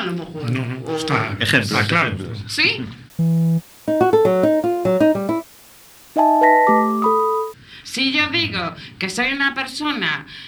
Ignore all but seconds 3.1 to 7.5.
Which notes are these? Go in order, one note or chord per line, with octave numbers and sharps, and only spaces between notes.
E3
D#4
F#4
A4
F#3
D#4
F4
F#3
D#4
G3
E4
D#4 D#5 E5 G#5 A5
B4 D#5 A5 A#6 B6
A3 G4 D6
A4 B5 D#6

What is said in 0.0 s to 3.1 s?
A lo mejor. No, no, O- está, Ejemplos, está claro. ejemplos. ¿Sí?